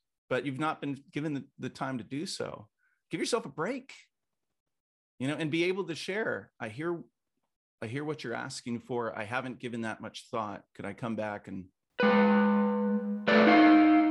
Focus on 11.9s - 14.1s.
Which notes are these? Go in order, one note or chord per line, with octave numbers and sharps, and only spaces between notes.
G#3 B4
A3 B4 D5
D#4 F5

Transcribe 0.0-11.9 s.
but you've not been given the, the time to do so. Give yourself a break, you know, and be able to share. I hear I hear what you're asking for. I haven't given that much thought. Could I come back and,